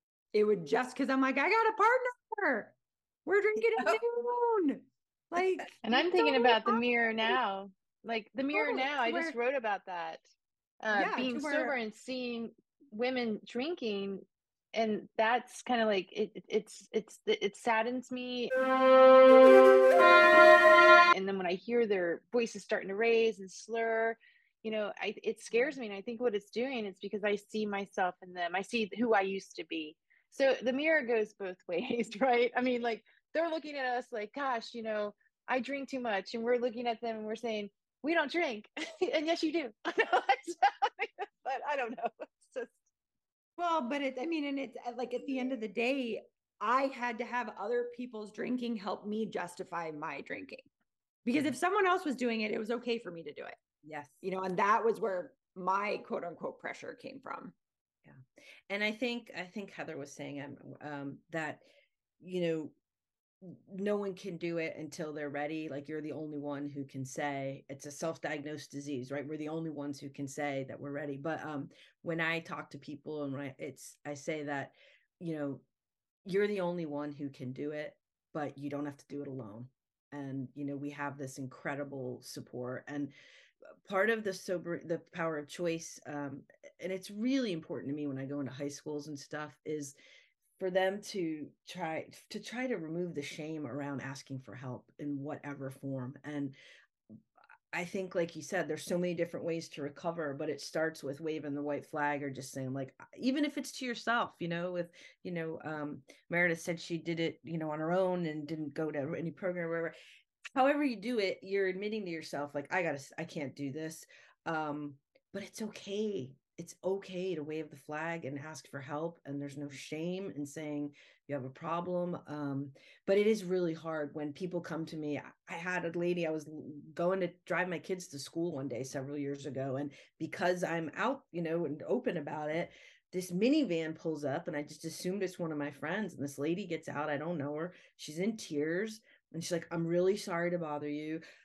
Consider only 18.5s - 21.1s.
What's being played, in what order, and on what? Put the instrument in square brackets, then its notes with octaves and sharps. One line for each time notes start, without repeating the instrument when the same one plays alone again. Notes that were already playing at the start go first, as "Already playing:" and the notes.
Already playing: [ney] C5
[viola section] C4
[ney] A#4
A#4
G4
G4
C5
F5
[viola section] F4 [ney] D#5
[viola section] F4
F4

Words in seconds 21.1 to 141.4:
And then when I hear their voices starting to raise and slur, you know I, it scares me and i think what it's doing is because i see myself in them. I see who i used to be. So the mirror goes both ways right? I mean like they're looking at us like gosh you know i drink too much and we're looking at them and we're saying we don't drink. And yes you do. But i don't know. It's just well but it i mean and it's uh, like at the end of the day i had to have other people's drinking help me justify my drinking. Because if someone else was doing it it was okay for me to do it Yes. You know, and that was where my quote unquote pressure came from. Yeah. And I think, I think Heather was saying um, um, that, you know, no one can do it until they're ready. Like you're the only one who can say it's a self-diagnosed disease, right? We're the only ones who can say that we're ready. But um, when I talk to people and when I, it's, I say that, you know, you're the only one who can do it, but you don't have to do it alone. And, you know, we have this incredible support and, part of the sober the power of choice um, and it's really important to me when i go into high schools and stuff is for them to try to try to remove the shame around asking for help in whatever form. And I think, like you said, there's so many different ways to recover, but it starts with waving the white flag or just saying, like, even if it's to yourself, you know, with, you know, um, Meredith said she did it, you know, on her own and didn't go to any program or whatever however you do it, you're admitting to yourself, like, I gotta, I can't do this. Um, but it's okay. It's okay to wave the flag and ask for help. And there's no shame in saying you have a problem. Um, but it is really hard when people come to me. I, I had a lady, I was going to drive my kids to school one day several years ago. And because I'm out, you know, and open about it, this minivan pulls up and I just assumed it's one of my friends. And this lady gets out. I don't know her. She's in tears and she's like, I'm really sorry to bother you.